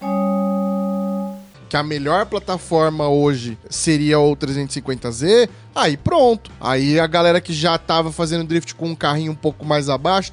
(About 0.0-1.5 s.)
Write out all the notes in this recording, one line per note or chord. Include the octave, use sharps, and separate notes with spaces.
G3 C#4 C#5 G#5 D#6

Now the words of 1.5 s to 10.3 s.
que a melhor plataforma hoje seria o 350Z, aí pronto. Aí a galera que já tava fazendo drift com um carrinho um pouco mais abaixo,